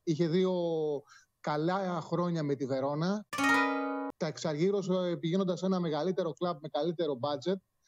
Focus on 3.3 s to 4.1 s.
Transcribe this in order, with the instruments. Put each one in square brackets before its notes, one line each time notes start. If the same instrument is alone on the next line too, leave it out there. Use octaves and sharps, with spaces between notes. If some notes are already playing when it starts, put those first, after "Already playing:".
[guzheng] D5
C#4
D#5
A#4
B4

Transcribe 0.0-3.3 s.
Είχε δύο καλά χρόνια με τη Βερόνα.